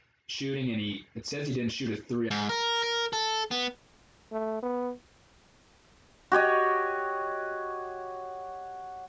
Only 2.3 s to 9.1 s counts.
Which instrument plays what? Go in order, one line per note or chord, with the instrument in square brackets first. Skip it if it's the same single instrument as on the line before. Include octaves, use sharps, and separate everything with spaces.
[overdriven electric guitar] G#2
A#4
A#4
A4
B3
[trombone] A3
B3
[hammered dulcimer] F#4 G4 C#5 D#5